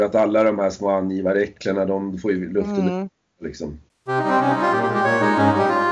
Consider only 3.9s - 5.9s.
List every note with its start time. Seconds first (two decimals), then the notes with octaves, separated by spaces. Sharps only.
4.08 C3 G4
4.19 D#4
4.24 G3 C4
4.40 C3 C#4
4.51 D#4
4.56 G3
4.62 F4
4.73 A#2 G4
4.83 G4
4.88 G#3
4.94 G4
5.04 A#2 C#5
5.21 G#3 D#4
5.37 G#2 C#4
5.47 D#4
5.53 G3
5.58 G4
5.69 F4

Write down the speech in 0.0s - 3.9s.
Att alla de här små angivaräcklena de får ju luften Mm. liksom.